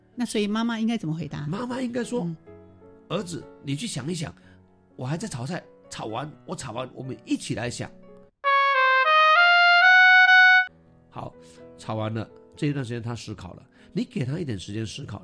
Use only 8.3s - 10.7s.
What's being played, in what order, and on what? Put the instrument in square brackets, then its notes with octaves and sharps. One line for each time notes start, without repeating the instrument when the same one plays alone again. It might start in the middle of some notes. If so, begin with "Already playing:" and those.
[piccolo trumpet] C#5
C5
D#5
F5
F#5
F#5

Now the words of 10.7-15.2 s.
好，炒完了这一段时间他思考了，你给他一点时间思考。